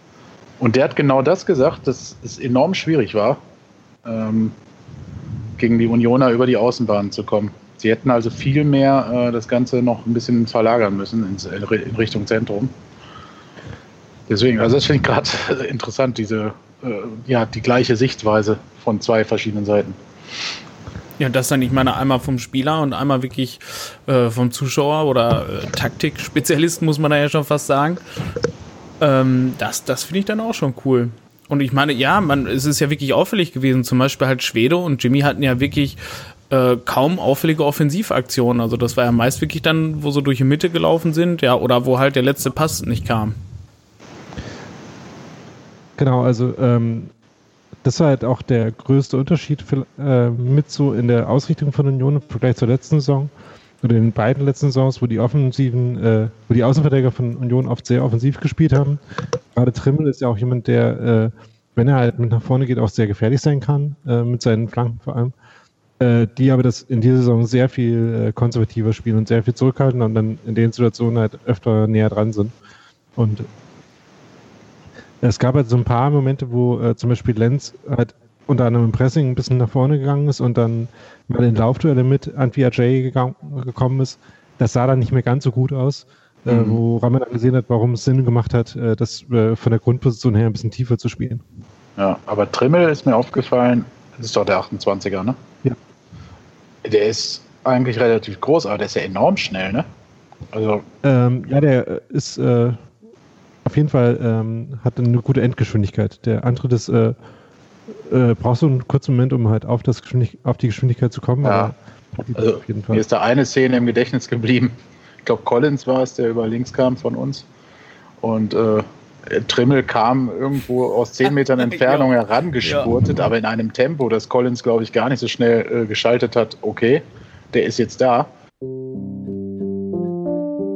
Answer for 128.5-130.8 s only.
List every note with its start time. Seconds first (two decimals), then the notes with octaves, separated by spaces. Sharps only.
128.61 C3
128.95 G2
129.27 G2
129.60 G2
129.93 F3
130.26 D4
130.59 G3